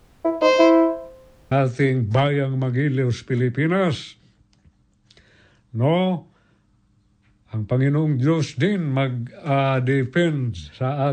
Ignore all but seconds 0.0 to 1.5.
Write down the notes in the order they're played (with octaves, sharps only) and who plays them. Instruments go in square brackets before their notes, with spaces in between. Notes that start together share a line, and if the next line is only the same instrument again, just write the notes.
[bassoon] E4
[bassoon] D#4 [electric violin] C5
[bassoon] E4